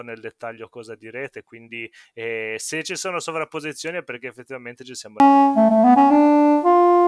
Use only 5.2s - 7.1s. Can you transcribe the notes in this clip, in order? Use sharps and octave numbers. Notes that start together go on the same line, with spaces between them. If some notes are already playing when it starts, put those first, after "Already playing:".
Already playing: C#4
A3
A3
B3
C#4
D4
F4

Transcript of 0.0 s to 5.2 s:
nel dettaglio cosa direte, quindi eh, se ci sono sovrapposizioni è perché effettivamente ci siamo